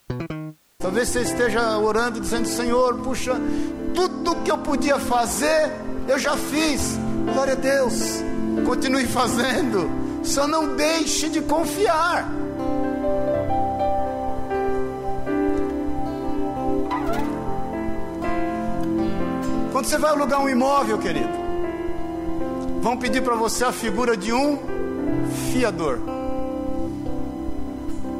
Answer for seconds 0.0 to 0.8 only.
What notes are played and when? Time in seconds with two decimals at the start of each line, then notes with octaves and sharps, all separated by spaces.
0.10 B2
0.20 E3
0.30 D#3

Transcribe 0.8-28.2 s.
Talvez você esteja orando dizendo: Senhor, puxa, tudo que eu podia fazer eu já fiz. Glória a Deus. Continue fazendo. Só não deixe de confiar. Quando você vai alugar um imóvel, querido, vão pedir para você a figura de um fiador.